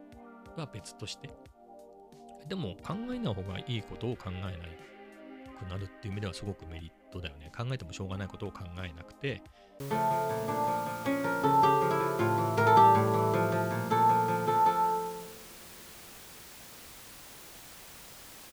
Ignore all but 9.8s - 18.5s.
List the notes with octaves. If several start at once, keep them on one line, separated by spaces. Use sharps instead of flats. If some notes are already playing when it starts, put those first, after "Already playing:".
Already playing: C#3
F3 A3
F3
A#2
A#2 D4
F3
F3
F3 C#4
F3 A#4
C#3 A4
C#3 G4
F3
E4
F3
A2 F4
E3
A2 A#4
A4
G3 G4
A2
E3
F3
F3
A#2
A#2 A4
F3
F3
F3 A4
F3 A4